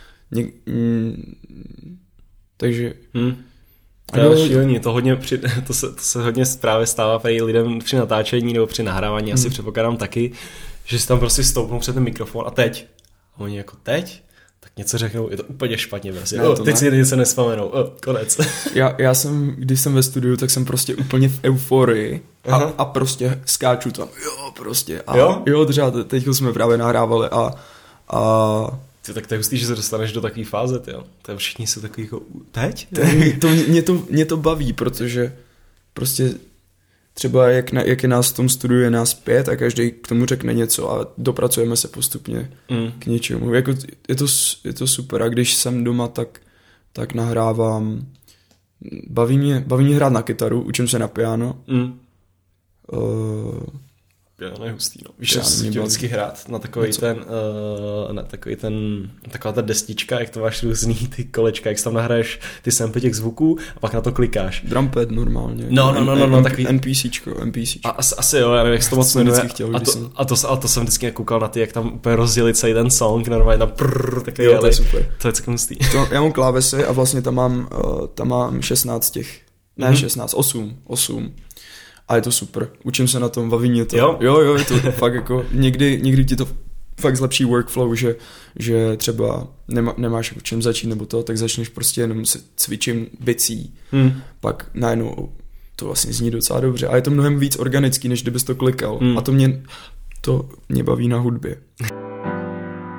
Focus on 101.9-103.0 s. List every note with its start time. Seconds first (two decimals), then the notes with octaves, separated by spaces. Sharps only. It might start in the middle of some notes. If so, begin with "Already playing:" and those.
Already playing: A2 G3 D4 B4
102.24 G2 F3 B3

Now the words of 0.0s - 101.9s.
Ně, mm, takže... Hmm. To je šílený, to, hodně při, to, se, to se hodně právě stává tady lidem při natáčení nebo při nahrávání, asi hmm. předpokládám taky, že si tam prostě stoupnou před ten mikrofon a teď. A oni jako teď? Tak něco řeknou, je to úplně špatně prostě. Ne, oh, teď ne. si něco nespomenou, oh, konec. Já, já jsem, když jsem ve studiu, tak jsem prostě úplně v euforii a, a prostě skáču tam, jo, prostě. A, jo? Jo, třeba teď jsme právě nahrávali a, a ty, tak to je hustý, že se dostaneš do takové fáze, jo. To je všichni jsou takový jako, teď? To, mě, to, mě to baví, protože prostě třeba jak, na, jak je nás v tom studiu je nás pět a každý k tomu řekne něco a dopracujeme se postupně mm. k něčemu. Jako, je, to, je to super a když jsem doma, tak, tak nahrávám baví mě, baví mě hrát na kytaru, učím se na piano. Mm. Uh, piano je hustý, no. Víš, že si chtěl vždycky hrát na takový ten, uh, na takový ten, taková ta destička, jak to máš různý ty kolečka, jak tam nahraješ ty samply těch zvuků a pak na to klikáš. Drumpad normálně. No, no, no, no, no takový. NPCčko, NPCčko. A, asi, asi jo, já nevím, jak to moc jmenuje. Chtěl, a, to, jsem... a, to, a to jsem vždycky koukal na ty, jak tam úplně rozdělili celý ten song, normálně tam prrr, takový, jo, to je super. To je celkem hustý. To, já mám klávesy a vlastně tam mám, uh, tam mám 16 těch, ne mm-hmm. 16, 8, 8 a je to super. Učím se na tom, baví mě to. Jo? Jo, jo, je to fakt jako, někdy, někdy ti to fakt zlepší workflow, že, že třeba nemá, nemáš v čem začít nebo to, tak začneš prostě jenom se cvičím bicí, hmm. pak najednou to vlastně zní docela dobře a je to mnohem víc organický, než kdybys to klikal hmm. a to mě, to mě baví na hudbě.